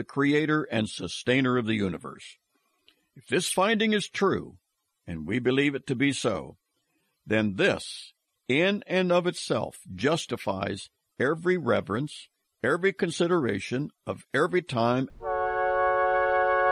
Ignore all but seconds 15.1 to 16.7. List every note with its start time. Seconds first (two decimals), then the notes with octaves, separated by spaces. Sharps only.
15.21 F#4 A4 C#5 F#5